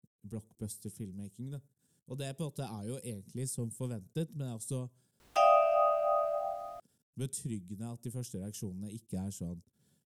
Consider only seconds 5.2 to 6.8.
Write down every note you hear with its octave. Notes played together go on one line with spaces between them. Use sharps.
D5 E5 F5 G5 D#6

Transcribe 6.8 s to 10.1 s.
betryggende at de første reaksjonene ikke er sånn